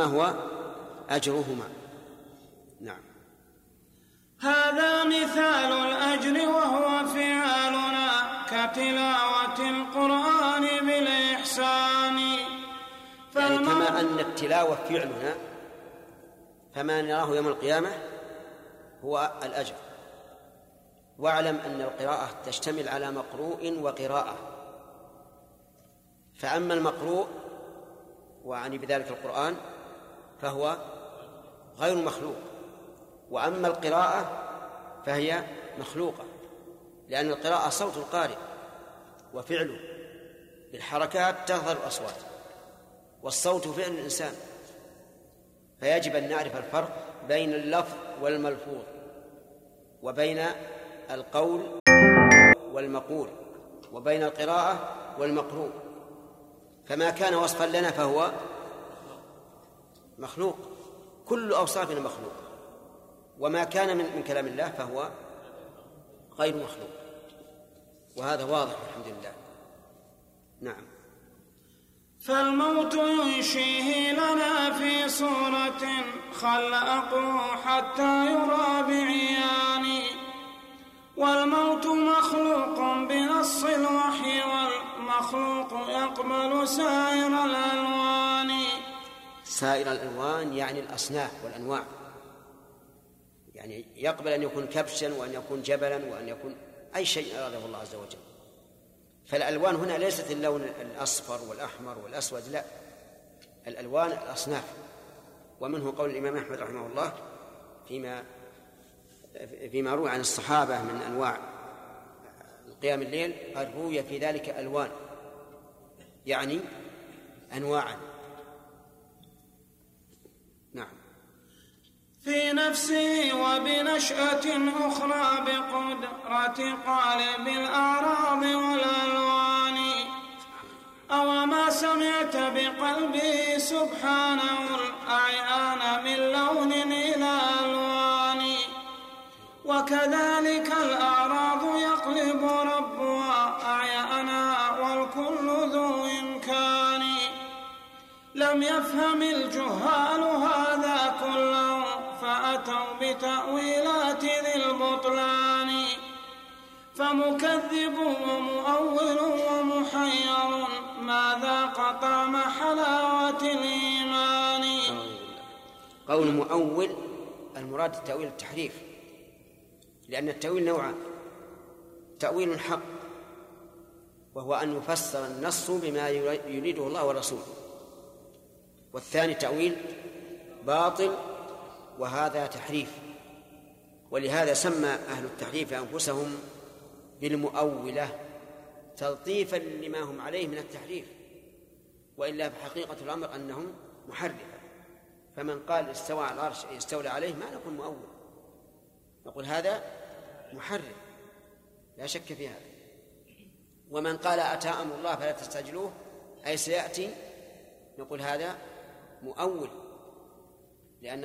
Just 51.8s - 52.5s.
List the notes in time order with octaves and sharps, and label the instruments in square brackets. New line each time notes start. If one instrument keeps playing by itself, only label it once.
[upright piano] F2 [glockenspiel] A#6 D7
[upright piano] G3
G1
[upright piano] D3 [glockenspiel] A6 C7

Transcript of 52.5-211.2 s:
والمقول وبين القراءة والمقروء فما كان وصفا لنا فهو مخلوق. كل أوصافنا مخلوق. وما كان من, من كلام الله فهو غير مخلوق. وهذا واضح الحمد لله. نعم. فالموت ينشيه لنا في صورة خلقه حتى يرى بعيان والموت مخلوق بنص الوحي والمخلوق يقبل سائر الألوان. سائر الألوان يعني الأصناف والأنواع. يعني يقبل أن يكون كبشا وأن يكون جبلا وأن يكون أي شيء أراده الله عز وجل. فالألوان هنا ليست اللون الأصفر والأحمر والأسود لا. الألوان الأصناف. ومنه قول الإمام أحمد رحمه الله فيما فيما روي عن الصحابة من أنواع قيام الليل قال روي في ذلك ألوان. يعني أنواعا. نعم. في نفسه وبنشأة أخرى بقدرة قالب الأعراض والألوان. أو ما سمعت بقلبه سبحانه الأعيان من لون إلى ألوان. وكذلك الأعراض يقلب ربها أعيانا والكل ذو إمكان. لم يفهم الجهال هذا كله فأتوا بتأويلات ذي البطلان. فمكذب ومؤول ومحير ما ذاق طعم حلاوة الإيمان؟ قول مؤول المراد التأويل التحريف. لأن التأويل نوعان تأويل حق وهو أن يفسر النص بما يريده الله ورسوله. والثاني تأويل باطل وهذا تحريف. ولهذا سمى أهل التحريف أنفسهم بالمؤولة تلطيفا لما هم عليه من التحريف. وإلا فحقيقة الأمر أنهم محرفة فمن قال استوى على العرش استولى عليه ما نقول مؤول نقول هذا محرف لا شك في هذا. ومن قال أتى أمر الله فلا تستعجلوه أي سيأتي نقول هذا مؤول لأن